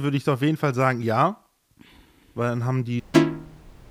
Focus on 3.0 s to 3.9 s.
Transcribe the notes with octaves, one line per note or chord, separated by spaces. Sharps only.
D#3 A#3 C#4 E4 F4